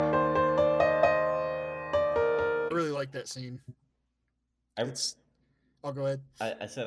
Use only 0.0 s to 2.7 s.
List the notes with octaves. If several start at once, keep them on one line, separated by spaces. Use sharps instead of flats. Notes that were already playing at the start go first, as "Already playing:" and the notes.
Already playing: D#2 D#3 D5
C5
C5
D5
D#5
D#5
D5
A#4
A#4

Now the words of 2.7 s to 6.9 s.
really like that scene. I, It's I'll go ahead. I, I said